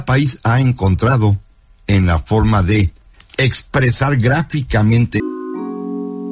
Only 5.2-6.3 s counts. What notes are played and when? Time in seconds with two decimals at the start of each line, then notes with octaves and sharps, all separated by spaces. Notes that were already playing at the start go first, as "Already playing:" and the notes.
Already playing: C4 D#4 F#4
5.54 F#3 A#3 C#4 G#4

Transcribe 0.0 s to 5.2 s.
país ha encontrado en la forma de expresar gráficamente